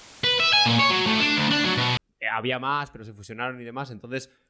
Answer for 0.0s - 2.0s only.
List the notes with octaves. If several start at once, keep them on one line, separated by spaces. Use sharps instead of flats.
B4
E5
G#5
A#2
C#5
F#3
A2
D4
D2
D4
F#3
B2